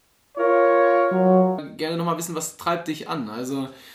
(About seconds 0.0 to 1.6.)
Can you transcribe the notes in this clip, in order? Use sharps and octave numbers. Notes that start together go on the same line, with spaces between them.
F4 A#4 C#5
F#3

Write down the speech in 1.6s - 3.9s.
gerne nochmal wissen, was treibt dich an? Also